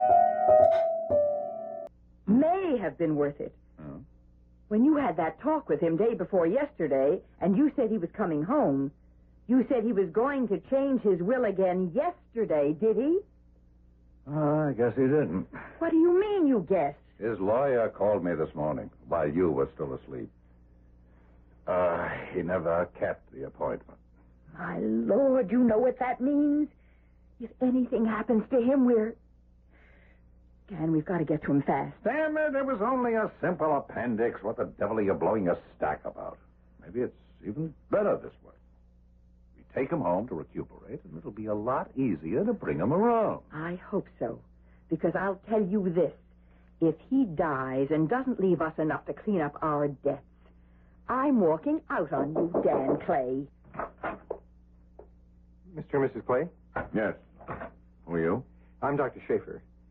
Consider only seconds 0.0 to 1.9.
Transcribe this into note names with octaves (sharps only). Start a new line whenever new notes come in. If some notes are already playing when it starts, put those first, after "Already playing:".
Already playing: D#5 F#5
F5
D#5
E5
D5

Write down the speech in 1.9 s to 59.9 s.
May have been worth it. Oh. When you had that talk with him day before yesterday, and you said he was coming home, you said he was going to change his will again yesterday, did he? Oh, I guess he didn't. What do you mean you guessed? His lawyer called me this morning while you were still asleep. Uh, he never kept the appointment. My lord, you know what that means? If anything happens to him, we're. Dan, we've got to get to him fast. Damn it, it was only a simple appendix. What the devil are you blowing your stack about? Maybe it's even better this way. We take him home to recuperate, and it'll be a lot easier to bring him around. I hope so. Because I'll tell you this. If he dies and doesn't leave us enough to clean up our debts, I'm walking out on you, Dan Clay. Mr. and Mrs. Clay? Yes. Who are you? I'm Dr. Schaefer.